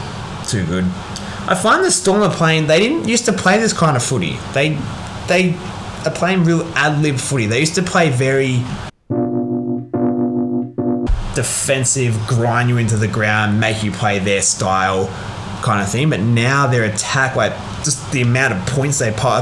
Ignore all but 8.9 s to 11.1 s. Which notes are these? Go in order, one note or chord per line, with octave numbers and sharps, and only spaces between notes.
B2 B3 D4 F4
B2 B3 D4 F4
B2 B3 D4 F4